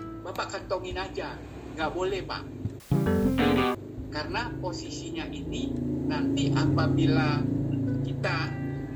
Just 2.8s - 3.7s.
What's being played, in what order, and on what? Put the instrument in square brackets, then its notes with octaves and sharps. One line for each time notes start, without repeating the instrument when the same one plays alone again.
[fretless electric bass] C#3 E3 G3
[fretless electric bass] F2 [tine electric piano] G3 B3 A4
[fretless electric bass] F1 C4
[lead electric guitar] D3 [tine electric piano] A#3 B3 G#4
[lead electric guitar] B2 [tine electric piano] G4 D6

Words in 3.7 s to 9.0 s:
karena posisinya ini nanti apabila kita